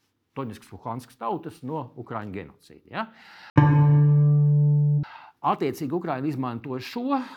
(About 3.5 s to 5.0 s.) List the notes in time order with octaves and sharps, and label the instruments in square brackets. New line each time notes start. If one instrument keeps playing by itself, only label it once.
[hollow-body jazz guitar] D3